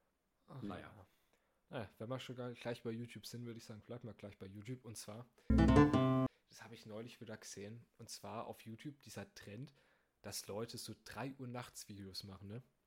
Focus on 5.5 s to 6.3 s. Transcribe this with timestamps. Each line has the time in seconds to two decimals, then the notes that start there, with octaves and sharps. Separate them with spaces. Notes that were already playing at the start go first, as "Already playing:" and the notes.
Already playing: C2 B2 A3 C4
5.58 E3
5.68 C3
5.76 D3
5.93 C3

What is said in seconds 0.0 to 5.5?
Ach, naja. Ja. wenn wir schon gleich bei YouTube sind, würde ich sagen, bleiben wir gleich bei YouTube. Und zwar,